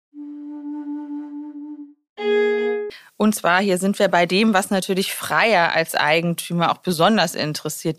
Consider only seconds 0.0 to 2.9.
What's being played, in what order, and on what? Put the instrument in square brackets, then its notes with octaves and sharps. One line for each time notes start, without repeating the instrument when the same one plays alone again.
[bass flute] D4
[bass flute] A#3 [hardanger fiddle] G#4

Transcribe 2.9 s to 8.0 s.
Und zwar hier sind wir bei dem, was natürlich Freier als Eigentümer auch besonders interessiert,